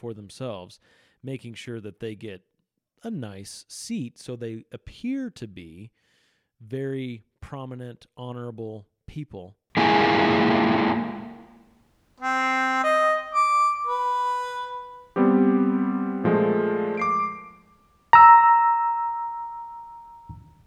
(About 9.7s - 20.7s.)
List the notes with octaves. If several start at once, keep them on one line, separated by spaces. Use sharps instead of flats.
G#3 A#3 E4 F4 G#4
C4
D#5
D6
B4
G3 B3 C4 G4
A#2 F3 G#3 A3
D6 C7 D7
A#5 E6